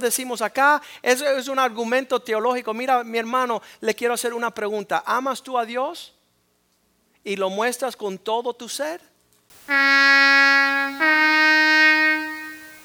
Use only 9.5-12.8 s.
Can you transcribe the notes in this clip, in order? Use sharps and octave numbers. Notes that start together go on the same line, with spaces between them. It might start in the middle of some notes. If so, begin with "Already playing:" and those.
C#4
D#4